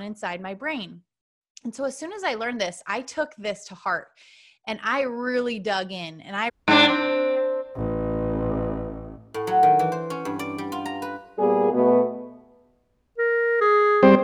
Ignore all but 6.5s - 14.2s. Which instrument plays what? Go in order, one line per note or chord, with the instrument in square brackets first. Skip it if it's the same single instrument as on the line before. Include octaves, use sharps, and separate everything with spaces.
[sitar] G#2 D4
C4
[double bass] A1
[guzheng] A2
F#3
D#3
E3
C5
C#4
G2
D5
G3
F4
A#5
B4
[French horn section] A#2 G3 A#3 B3 G#4
B2 A3 B3
[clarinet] A#4
G#4
[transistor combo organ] G3 C4 C5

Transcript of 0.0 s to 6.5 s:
inside my brain. And so as soon as I learned this, I took this to heart and I really dug in and I